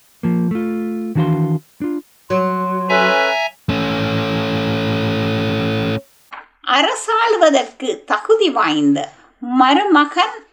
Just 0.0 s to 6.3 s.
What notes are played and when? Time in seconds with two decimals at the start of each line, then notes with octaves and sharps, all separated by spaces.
0.23 F3 A#3
0.51 A3 F4
1.15 D#3 E3 D4 F#4 F5 C6
1.82 D4 F4
2.30 F#3 C6
2.89 C#4 A4 B4 E5 G#5 A#5
3.69 A3 C#4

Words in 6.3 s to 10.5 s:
அரசாளுவதற்கு தகுதி வாய்ந்த மருமகன்